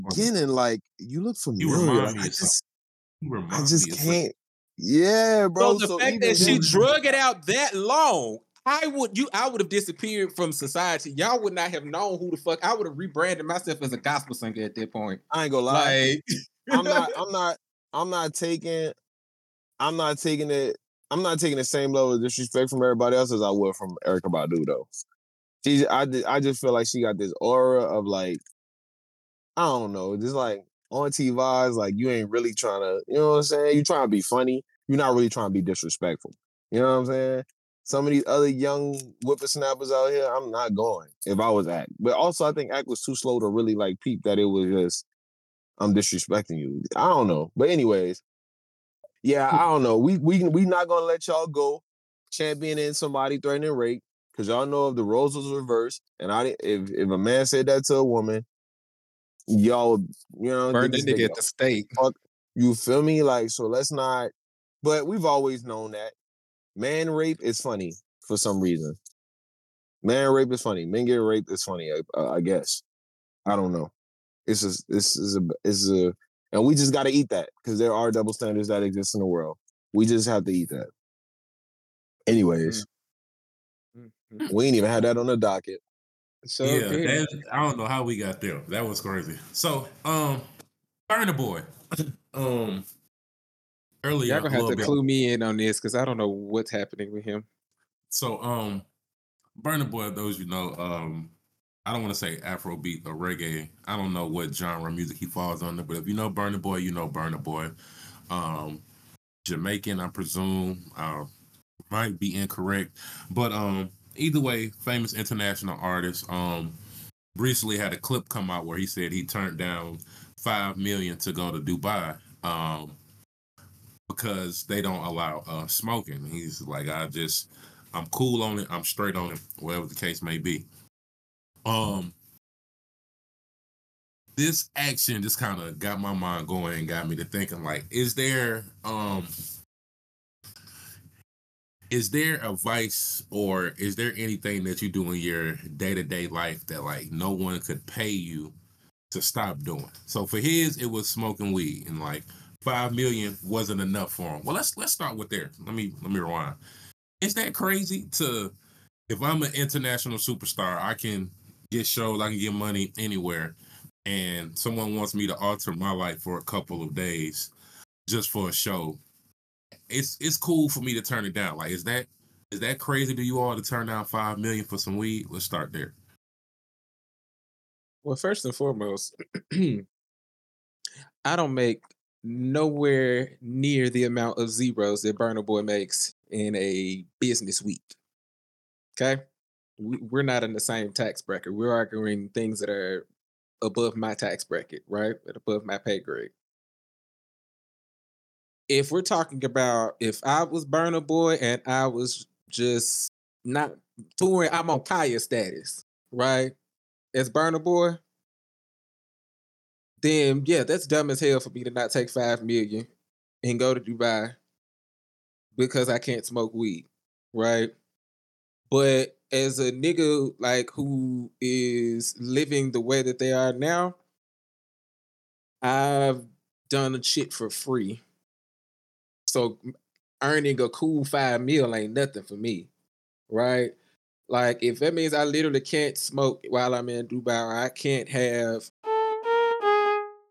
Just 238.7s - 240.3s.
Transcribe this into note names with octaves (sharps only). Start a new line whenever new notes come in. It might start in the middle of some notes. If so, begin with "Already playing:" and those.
A4
A#4
G#4